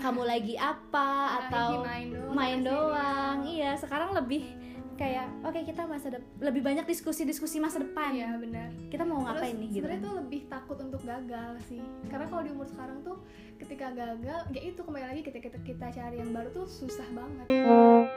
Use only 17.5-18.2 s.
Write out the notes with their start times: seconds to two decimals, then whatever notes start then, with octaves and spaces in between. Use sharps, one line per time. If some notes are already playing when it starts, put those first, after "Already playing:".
Already playing: C4
17.65 A#3